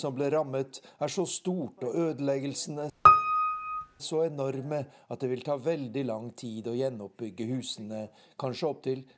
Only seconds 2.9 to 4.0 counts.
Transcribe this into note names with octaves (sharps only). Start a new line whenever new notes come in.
D#6